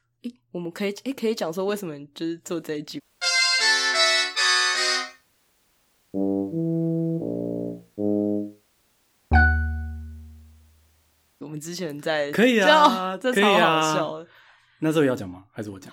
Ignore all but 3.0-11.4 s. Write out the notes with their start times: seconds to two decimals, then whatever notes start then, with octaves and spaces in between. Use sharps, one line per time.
3.22 C5 F5
3.60 A3 C4 F#4 A4
3.94 D4 F#4 B4 E5
4.37 F#4 A4 B4 C#5 D6 D#6
4.75 C4 F#4 D#5
6.14 G2
6.52 E3
7.20 A#1
7.97 G#2
9.31 D#2 F#5 F#6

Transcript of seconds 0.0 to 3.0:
诶，我们可以，诶，可以讲说为什么就是做这一集？